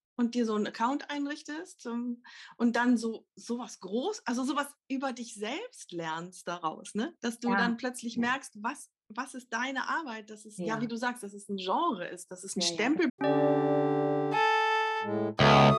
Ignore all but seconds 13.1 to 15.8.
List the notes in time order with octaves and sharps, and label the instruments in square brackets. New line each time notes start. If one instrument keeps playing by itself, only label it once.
[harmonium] D3 G4 [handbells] C#4 D5
[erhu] A4 [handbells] G#5
[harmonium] A2 G#3
[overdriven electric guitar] C#2 [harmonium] B3 [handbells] F#4 A4 E5 [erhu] D#6